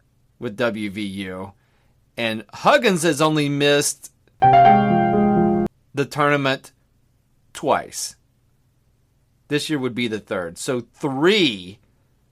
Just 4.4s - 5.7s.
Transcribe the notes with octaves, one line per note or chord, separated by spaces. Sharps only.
C3 G5
F5
G#3 G5
F3
G#3
F3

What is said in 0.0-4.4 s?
with WVU. And Huggins has only missed